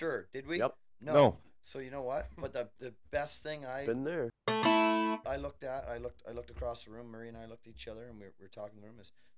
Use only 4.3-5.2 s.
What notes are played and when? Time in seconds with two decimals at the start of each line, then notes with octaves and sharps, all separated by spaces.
4.48 A3
4.63 A3 E4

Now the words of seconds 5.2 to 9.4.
I looked at, I looked, I looked across the room. Murray and I looked at each other, and we were, we were talking in the room. Is